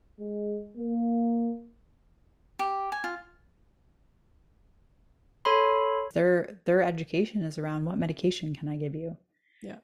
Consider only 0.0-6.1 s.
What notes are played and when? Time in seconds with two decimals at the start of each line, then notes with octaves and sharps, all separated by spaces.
0.20 G#3
0.78 A#3
2.59 G4
2.92 G#5
3.04 F4
5.45 A4 C#5 B5 C6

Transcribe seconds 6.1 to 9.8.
Their their education is around what medication can I give you? Yeah.